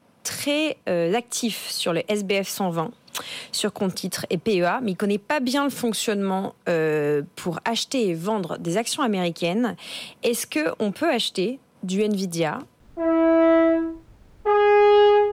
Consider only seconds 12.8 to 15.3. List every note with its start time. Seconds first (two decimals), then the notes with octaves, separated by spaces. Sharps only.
12.98 E4
14.47 G#4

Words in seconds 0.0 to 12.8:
très euh, actif sur le SBF 120 sur compte titre et PEA, mais il connaît pas bien le fonctionnement pour acheter et vendre des actions américaines. Est-ce que on peut acheter du Nvidia,